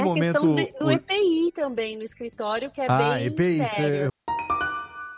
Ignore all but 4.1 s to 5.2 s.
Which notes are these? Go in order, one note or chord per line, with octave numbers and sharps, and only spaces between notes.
A#5
D#7
D6
F#6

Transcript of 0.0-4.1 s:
a momento. do o- EPI também no escritório, que é ah, bem EPI, sério,